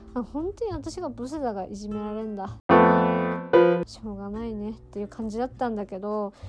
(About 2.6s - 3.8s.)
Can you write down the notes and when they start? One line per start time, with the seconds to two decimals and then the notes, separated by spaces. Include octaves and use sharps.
2.69 F2 A3 B3
3.53 F3 B4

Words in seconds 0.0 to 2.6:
本当に私がブスだがいじめられんだ。